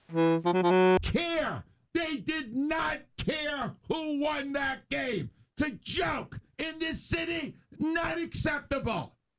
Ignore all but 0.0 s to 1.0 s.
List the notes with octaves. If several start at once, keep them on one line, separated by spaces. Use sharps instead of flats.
E3
F3
F#3
F3
F#3